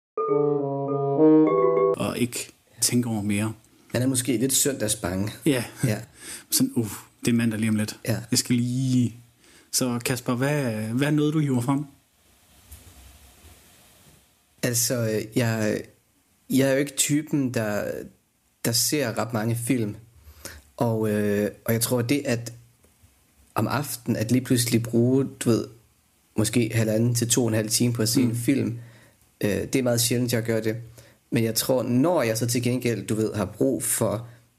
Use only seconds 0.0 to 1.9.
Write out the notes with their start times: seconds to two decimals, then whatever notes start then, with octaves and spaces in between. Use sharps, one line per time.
0.17 A4
0.28 D3 G#4
0.59 C#3
0.88 C#3 A4
1.17 D#3
1.47 E3 G4
1.58 G4
1.62 F#4
1.77 G4